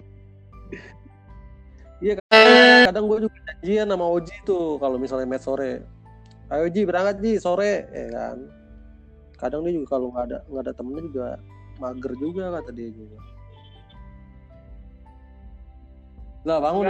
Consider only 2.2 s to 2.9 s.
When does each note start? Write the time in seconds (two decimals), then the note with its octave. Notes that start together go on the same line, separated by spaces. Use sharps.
2.32 A3
2.45 B3